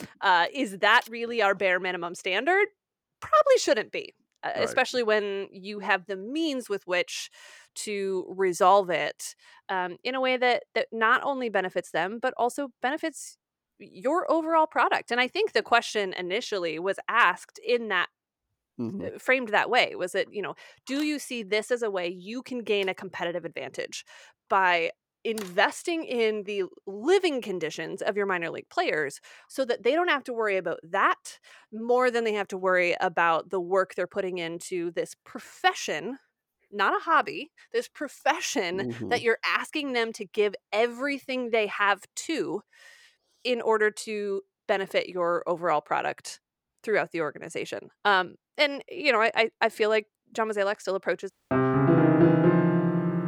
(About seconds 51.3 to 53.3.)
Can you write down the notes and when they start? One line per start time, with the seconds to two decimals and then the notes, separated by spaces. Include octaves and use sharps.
51.51 C3
51.74 C#3
51.87 E3
51.97 D#3
52.21 E3
52.44 F3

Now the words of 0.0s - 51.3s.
uh, is that really our bare minimum standard probably shouldn't be uh, right. especially when you have the means with which to resolve it um, in a way that that not only benefits them but also benefits your overall product and i think the question initially was asked in that mm-hmm. Uh, framed that way was it you know do you see this as a way you can gain a competitive advantage by investing in the living conditions of your minor league players so that they don't have to worry about that more than they have to worry about the work they're putting into this profession not a hobby this profession mm-hmm. that you're asking them to give everything they have to in order to benefit your overall product throughout the organization um, and you know I, I feel like John Mozeliak still approaches